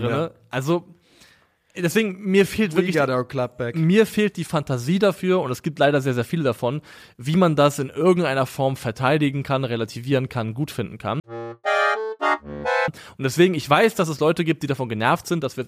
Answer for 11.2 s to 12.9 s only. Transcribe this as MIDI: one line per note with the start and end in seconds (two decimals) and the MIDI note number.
11.26 11.51 46
11.66 11.94 68
11.66 11.94 74
11.66 11.94 75
11.66 11.94 77
11.66 11.94 79
11.66 11.94 80
11.94 12.12 57
12.22 12.33 62
12.22 12.33 66
12.22 12.33 68
12.22 12.33 75
12.22 12.33 77
12.22 12.33 82
12.40 12.63 38
12.65 12.86 71
12.65 12.86 72
12.65 12.86 76
12.65 12.86 78
12.65 12.86 80
12.65 12.86 81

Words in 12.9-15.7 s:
Und deswegen, ich weiß, dass es Leute gibt, die davon genervt sind, dass wir es